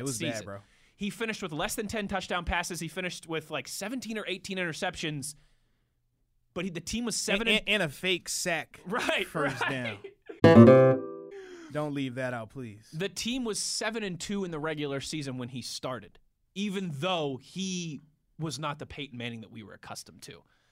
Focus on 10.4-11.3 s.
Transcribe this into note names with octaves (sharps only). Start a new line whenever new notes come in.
E3
A#2
C3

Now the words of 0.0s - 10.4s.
that it was bad, season. bro. He finished with less than 10 touchdown passes. He finished with like 17 or 18 interceptions. But he, the team was seven and, and, and a fake sack. right, First right. down.